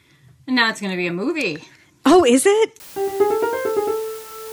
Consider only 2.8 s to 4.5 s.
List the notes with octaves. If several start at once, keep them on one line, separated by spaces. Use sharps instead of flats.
G4
G4
G#4
A4
A#4
C5
A4
G#4
A4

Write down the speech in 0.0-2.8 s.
And now it's going to be a movie. Oh, is it?